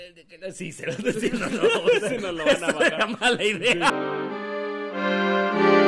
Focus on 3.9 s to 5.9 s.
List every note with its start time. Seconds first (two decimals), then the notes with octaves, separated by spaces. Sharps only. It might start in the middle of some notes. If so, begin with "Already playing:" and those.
Already playing: D3 G3 C4 D#4
4.31 G#3 D4 G#4 D5
4.92 G3 D4 F4 C5
5.54 F3 G#3 D4 G4 D5